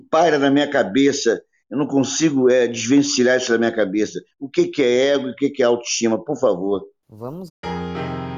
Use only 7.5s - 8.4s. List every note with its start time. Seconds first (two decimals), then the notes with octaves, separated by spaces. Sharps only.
7.63 F2 G#4 A#4
7.95 C3 D#3